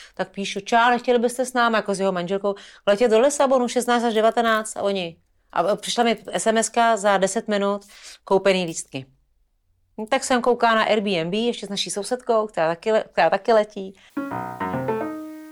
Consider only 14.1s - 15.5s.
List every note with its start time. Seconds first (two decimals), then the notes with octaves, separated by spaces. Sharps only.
14.17 C#4
14.31 B1
14.60 F#2
14.73 C3
14.88 A3
15.01 D#4